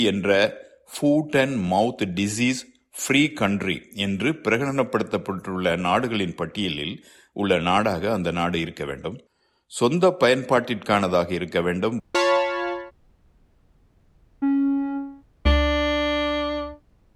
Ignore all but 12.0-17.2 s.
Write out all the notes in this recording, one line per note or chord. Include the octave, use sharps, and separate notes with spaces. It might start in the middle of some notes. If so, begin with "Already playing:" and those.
F4 C#5 A5 B5 F6
C#4
C#2 D4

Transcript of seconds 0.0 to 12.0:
என்ற foot and mouth disease free country என்று பிரகடனப்படுத்தப்பட்டுள்ள நாடுகளின் பட்டியலில் உள்ள நாடாக அந்த நாடு இருக்க வேண்டும். சொந்த பயன்பாட்டிற்கானதாக இருக்க வேண்டும்.